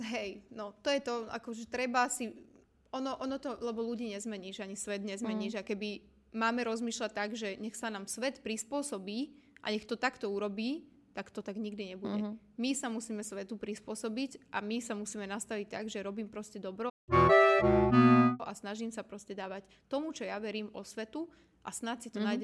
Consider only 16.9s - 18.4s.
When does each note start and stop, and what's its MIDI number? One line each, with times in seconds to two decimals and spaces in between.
17.11 17.27 40
17.11 17.27 47
17.11 17.27 52
17.11 17.27 65
17.11 17.27 66
17.11 17.27 85
17.30 17.60 67
17.30 17.60 74
17.30 17.60 76
17.61 17.86 37
17.61 17.86 47
17.91 18.30 47
17.91 18.30 58
17.91 18.30 59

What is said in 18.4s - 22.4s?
a snažím sa proste dávať tomu, čo ja verím o svetu a snad si to mm-hmm.